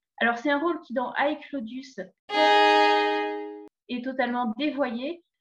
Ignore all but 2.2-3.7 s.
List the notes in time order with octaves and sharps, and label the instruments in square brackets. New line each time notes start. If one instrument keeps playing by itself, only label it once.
[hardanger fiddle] D#4 G#4